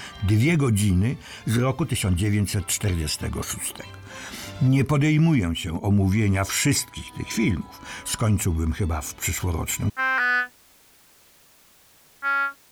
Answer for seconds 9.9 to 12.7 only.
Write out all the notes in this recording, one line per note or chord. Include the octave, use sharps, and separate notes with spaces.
C4
B3
C#4